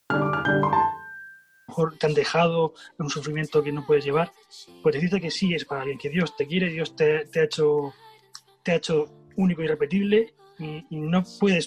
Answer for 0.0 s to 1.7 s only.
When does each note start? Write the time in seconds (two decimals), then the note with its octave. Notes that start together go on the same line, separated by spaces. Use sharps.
0.10 D3 G3 D4 F6
0.22 D6
0.33 F6
0.45 D3 G3 D4 G6
0.63 C6
0.73 A5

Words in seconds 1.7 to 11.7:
mejor te han dejado un sufrimiento que no puedes llevar, pues decirte que sí es para alguien, que Dios te quiere, Dios te, ha, hecho, te ha hecho único y irrepetible y, no puedes